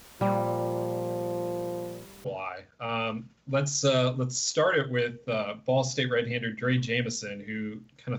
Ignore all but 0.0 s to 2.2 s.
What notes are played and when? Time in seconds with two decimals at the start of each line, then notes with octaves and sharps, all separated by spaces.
0.21 A#2 F3 G3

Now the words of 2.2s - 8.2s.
will I. Um, let's uh, let's start it with uh, Ball State right-hander Drey Jameson, who kind